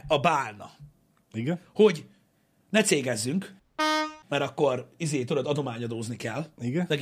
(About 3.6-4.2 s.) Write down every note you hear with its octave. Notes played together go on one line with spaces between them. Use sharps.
D#4